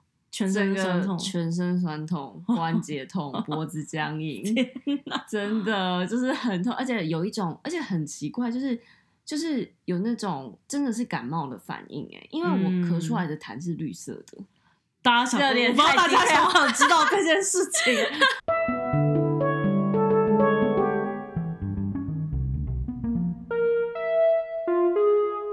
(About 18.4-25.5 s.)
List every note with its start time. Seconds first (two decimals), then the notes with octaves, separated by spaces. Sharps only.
18.48 E5
18.68 B3
18.93 D3
19.15 E4
19.41 C#5
19.64 G3
19.94 A4
20.10 A4
20.27 G#3
20.40 C#5
20.62 B3
20.77 G4
21.36 E3
21.62 G2
21.77 G2
21.95 C#4
22.08 D#3
22.33 C2
22.54 D2
22.67 B1
22.88 B3
23.04 A#3
23.15 F3
23.51 A#4
23.95 E5
24.67 F4
24.96 G#4